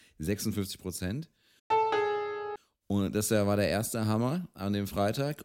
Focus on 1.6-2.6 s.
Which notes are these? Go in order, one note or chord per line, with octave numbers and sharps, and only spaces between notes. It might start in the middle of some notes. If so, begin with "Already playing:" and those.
A4 A5
G#4 G#5